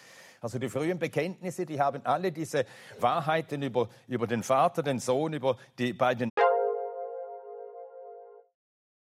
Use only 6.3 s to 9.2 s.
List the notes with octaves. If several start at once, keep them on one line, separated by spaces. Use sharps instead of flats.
G#4 A#4 C5 F5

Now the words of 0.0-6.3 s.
Also die frühen Bekenntnisse, die haben alle diese Wahrheiten über, über den Vater, den Sohn, über die beiden